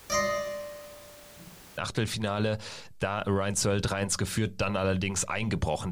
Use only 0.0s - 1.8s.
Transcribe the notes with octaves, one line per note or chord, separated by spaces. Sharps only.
D5 D#5 C6